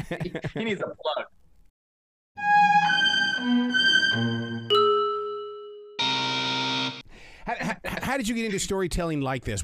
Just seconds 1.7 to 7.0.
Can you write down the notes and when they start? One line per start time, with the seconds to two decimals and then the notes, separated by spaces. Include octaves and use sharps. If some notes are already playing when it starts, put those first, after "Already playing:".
2.40 G#5
2.87 G6
3.39 B3
3.75 G6
4.18 A#2
4.70 G#4 E6
5.99 C3 A#4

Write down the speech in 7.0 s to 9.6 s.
how, how, how did you get into storytelling like this?